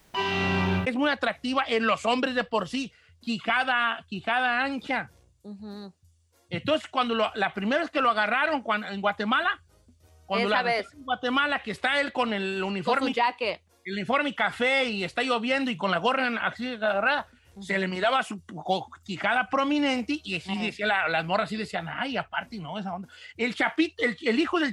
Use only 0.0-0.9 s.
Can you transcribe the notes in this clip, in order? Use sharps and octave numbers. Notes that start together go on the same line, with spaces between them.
F#2 G4 B5